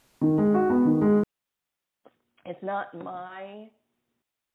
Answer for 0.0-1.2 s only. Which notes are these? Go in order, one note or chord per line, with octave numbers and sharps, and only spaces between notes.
D#3
G#3
F#4
B3
D#3
G#3